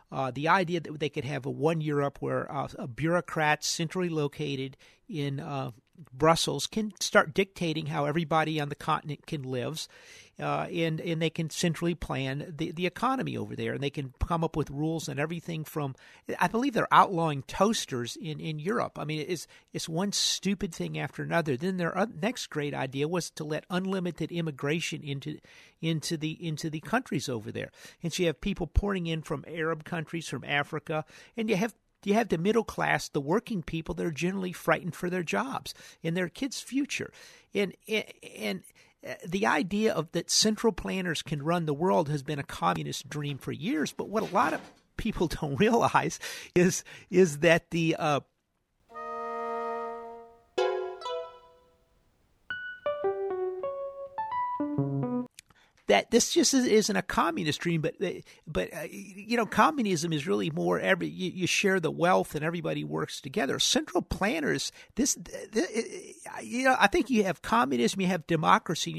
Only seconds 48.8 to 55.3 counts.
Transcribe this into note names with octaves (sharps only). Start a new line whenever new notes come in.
A#3 D#5
F#4 G#4 B4 C5 F5 G#5
B4 E5
F#6
D5
G4
F#4
C#5
A5
B5
D4
C#3
B3